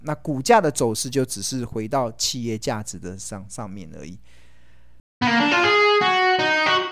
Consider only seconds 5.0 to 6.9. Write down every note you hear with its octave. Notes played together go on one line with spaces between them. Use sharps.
B3
A#3
D4
F4
G#4
F#4
D#4
F#4